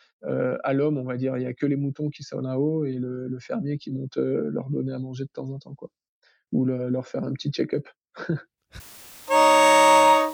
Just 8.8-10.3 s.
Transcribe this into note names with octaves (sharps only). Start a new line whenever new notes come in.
D#4 C#5 A#5